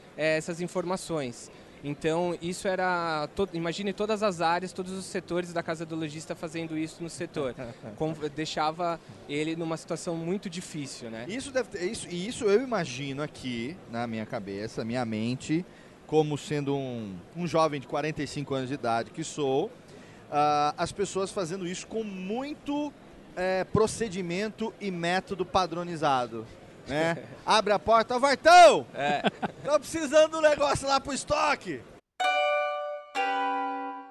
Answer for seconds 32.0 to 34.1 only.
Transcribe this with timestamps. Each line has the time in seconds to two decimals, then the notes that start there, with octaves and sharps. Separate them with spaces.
32.20 D5 F#5
33.15 C#4 G4 B4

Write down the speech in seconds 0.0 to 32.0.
eh, essas informações. Então, isso era. to- imagine todas as áreas, todos os setores da casa do lojista fazendo isso no setor. Com- deixava ele numa situação muito difícil, né? Isso deve ter, isso, e isso eu imagino aqui, na minha cabeça, minha mente, como sendo um, um jovem de 45 anos de idade que sou, ah, as pessoas fazendo isso com muito eh, procedimento e método padronizado. Né? Abre a porta, "Ô, Vartão! É. Tô precisando do negócio lá pro estoque.